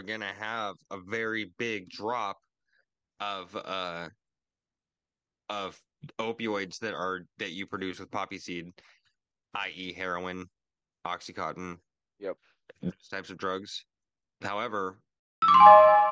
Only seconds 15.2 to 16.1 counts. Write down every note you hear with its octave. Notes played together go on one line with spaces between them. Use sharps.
E6
D6
C6
G#5
D#5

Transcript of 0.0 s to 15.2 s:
gonna have a very big drop of uh of opioids that are that you produce with poppy seed, i.e., heroin, oxycontin, Yep. those types of drugs. However,